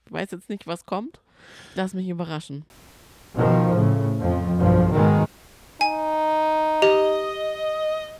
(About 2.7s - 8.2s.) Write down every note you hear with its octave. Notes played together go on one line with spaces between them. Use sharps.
B2 D#3 F3
A2 C#3
F2 F3
B1 G2 F3
G#2 B2 D#3 G#3
D#4 G#5
G4 D#5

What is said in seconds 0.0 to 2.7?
Ich weiß jetzt nicht, was kommt. Lass mich überraschen.